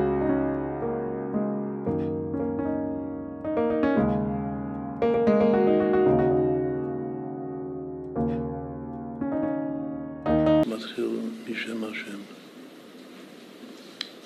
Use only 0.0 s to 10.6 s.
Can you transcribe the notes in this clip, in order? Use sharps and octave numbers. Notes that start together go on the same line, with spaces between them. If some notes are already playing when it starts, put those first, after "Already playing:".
Already playing: C#2 C#3 F#4
D#4
C#4
A#3
G#3
F#2 D#3 A#3
C#4
A#3
C#4
D#4
D#4
A#3
D#4
C#4
D#2 C#3 G#3
A#3
A#3
G#3
A#3
F#4
D#4
F#4
F#4
D#2 C#3 D#4
F#4
D#4
D#2 C#3 A#3
C#4
D#4
C#4
D#2 D#3 D#4
D#4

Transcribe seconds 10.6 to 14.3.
מתחיל משם השם.